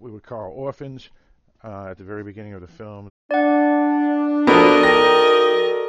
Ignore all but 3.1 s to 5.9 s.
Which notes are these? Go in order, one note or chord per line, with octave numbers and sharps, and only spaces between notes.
D4 D5 F#5
F3 B3 F#4 A4 A#4 D5 D#5
F3 D#4 G5 A#6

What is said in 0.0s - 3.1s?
we would call orphans. Uh, at the very beginning of the film,